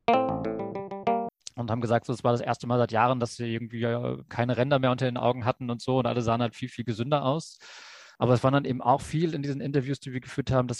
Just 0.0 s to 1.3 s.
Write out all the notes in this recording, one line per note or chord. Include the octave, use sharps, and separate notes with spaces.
A#3
A2 C4
A1
A2
G3
G3
G3
G3 A#3